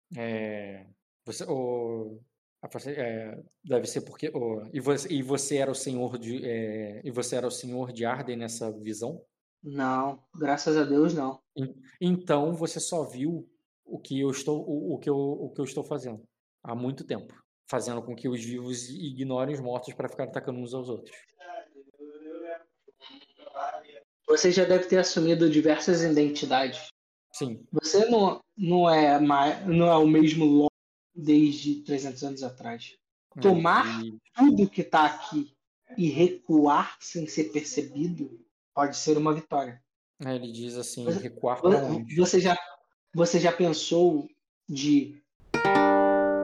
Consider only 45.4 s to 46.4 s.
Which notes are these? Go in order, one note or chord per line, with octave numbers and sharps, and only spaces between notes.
A#4
G3
D4